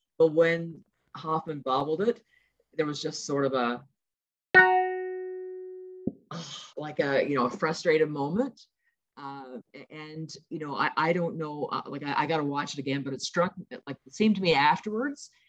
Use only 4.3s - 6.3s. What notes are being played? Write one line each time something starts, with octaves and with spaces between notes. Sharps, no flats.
F#4 A#5